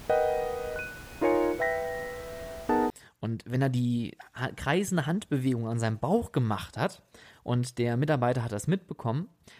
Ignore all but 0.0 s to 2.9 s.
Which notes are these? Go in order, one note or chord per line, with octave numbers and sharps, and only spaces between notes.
A#4 B4 D#5 F#5 G5
F#6 D#7
D#4 F4 A#4 C#5 G#5 C#7
B4 E5 G5 A#6 B6
B3 D#4 G#4 A#4 F#5 A5